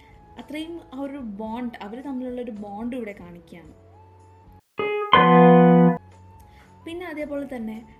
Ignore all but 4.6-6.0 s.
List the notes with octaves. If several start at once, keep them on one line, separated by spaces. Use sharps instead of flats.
G#4
F3 B3 B4 C6